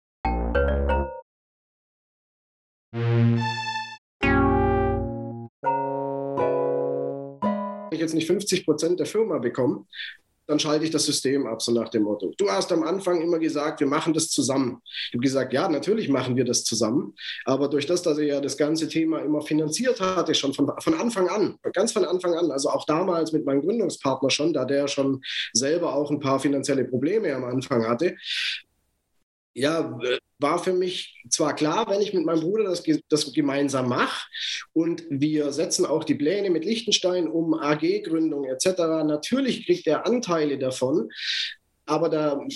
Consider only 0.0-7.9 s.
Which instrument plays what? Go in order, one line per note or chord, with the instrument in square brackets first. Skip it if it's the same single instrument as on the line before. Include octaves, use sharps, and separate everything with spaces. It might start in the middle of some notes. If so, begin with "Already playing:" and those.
[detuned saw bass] A#1 [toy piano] G5 A5
[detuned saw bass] C#2 [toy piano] B4 C#5
[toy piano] D5
C5 A#5
[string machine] A#2
A5
[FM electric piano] A#1 F#2 [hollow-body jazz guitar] A#2 [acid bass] C#4 [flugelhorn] G4
[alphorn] C#3 [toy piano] C5 F#5 A#5
[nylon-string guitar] F#4 B4 E5 [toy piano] D#5 G#5 B5
[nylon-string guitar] G#3 D5 D#5 [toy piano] F5 B5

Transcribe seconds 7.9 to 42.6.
ich jetzt nicht 50 Prozent der Firma bekomme, dann schalte ich das System ab, so nach dem Motto. Du hast am Anfang immer gesagt, wir machen das zusammen. Ich habe gesagt, ja, natürlich machen wir das zusammen. Aber durch das, dass er ja das ganze Thema immer finanziert hatte, schon von, von Anfang an, ganz von Anfang an, also auch damals mit meinem Gründungspartner schon, da der schon selber auch ein paar finanzielle Probleme am Anfang hatte, ja, war für mich zwar klar, wenn ich mit meinem Bruder das, das gemeinsam mache und wir setzen auch die Pläne mit Liechtenstein um, AG-Gründung etc. Natürlich kriegt er Anteile davon, aber da